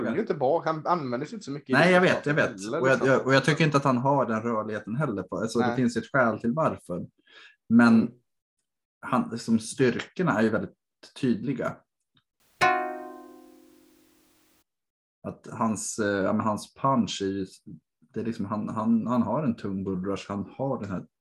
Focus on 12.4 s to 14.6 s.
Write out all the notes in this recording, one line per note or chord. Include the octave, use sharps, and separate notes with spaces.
C4 D#4 F4 F#4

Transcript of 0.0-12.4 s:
följer ju inte bak, han använder sig inte så mycket. Nej, jag vet, jag vet. heller, Och jag, liksom. jag, och jag tycker inte att han har den rörligheten heller. På. Alltså, det finns ett skäl till varför. Men Mm. han, som styrkorna är ju väldigt tydliga.